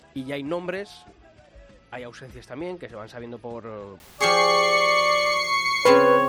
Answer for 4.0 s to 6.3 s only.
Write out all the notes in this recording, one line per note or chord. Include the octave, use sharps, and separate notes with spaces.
F3 G4 G#4 D5 C#6 C7 C#7
C#3 C4 F4 B4 C#5